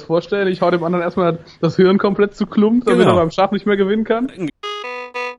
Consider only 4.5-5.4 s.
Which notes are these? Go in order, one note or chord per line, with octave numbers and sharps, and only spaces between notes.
G#4
B3
B3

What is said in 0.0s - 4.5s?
vorstellen? Ich hau dem anderen erstmal das Hirn komplett zu Klump, damit genau. er beim Schach nicht mehr gewinnen kann?